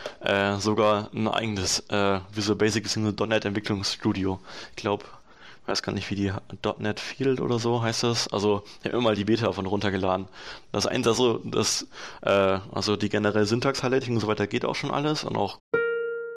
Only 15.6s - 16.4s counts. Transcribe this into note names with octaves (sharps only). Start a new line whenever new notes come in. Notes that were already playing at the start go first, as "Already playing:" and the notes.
A#4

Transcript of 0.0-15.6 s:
äh, sogar ein eigenes äh, Visual Basic bzw. .NET Entwicklungsstudio. Ich glaube, weiß gar nicht, wie die .NET Field oder so heißt das. Also ich habe immer mal die Beta davon runtergeladen. Das eine, also das, äh, also die generelle Syntax Highlighting und so weiter geht auch schon alles und auch